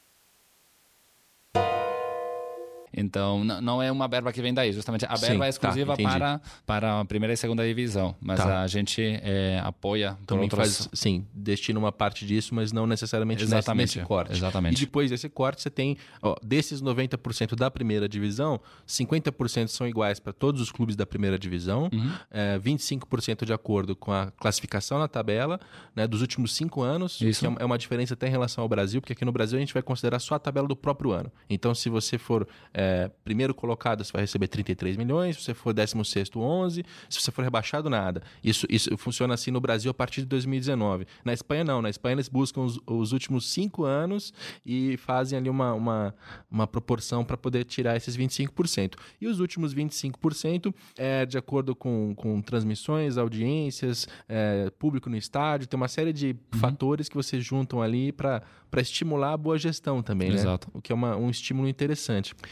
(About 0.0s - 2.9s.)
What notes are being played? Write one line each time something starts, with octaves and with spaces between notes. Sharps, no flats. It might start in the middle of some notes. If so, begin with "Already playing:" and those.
F4 A#4 B4 D#5 F5 F#5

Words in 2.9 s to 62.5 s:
Então, não é uma verba que vem daí, justamente a verba Sim, é exclusiva tá, para, para a primeira e segunda divisão, mas tá. a gente é, apoia também faz, sim, destina uma parte disso, mas não necessariamente Exatamente. nesse, corte. Exatamente. E depois desse corte, você tem, ó, desses 90% da primeira divisão, 50% são iguais para todos os clubes da primeira divisão, uhum. é, 25% de acordo com a classificação na tabela né, dos últimos cinco anos, Isso. que é, é uma diferença até em relação ao Brasil, porque aqui no Brasil a gente vai considerar só a tabela do próprio ano. Então, se você for é, primeiro colocado, você vai receber 33 milhões, se você for 16 11, se você for rebaixado, nada. Isso, isso funciona assim no Brasil a partir de 2019. Na Espanha, não. Na Espanha, eles buscam os, os últimos cinco anos e fazem ali uma, uma, uma proporção para poder tirar esses 25%. E os últimos 25% é de acordo com, com transmissões, audiências, é, público no estádio, tem uma série de uhum. fatores que vocês juntam ali para estimular a boa gestão também, né? Exato. O que é uma, um estímulo interessante.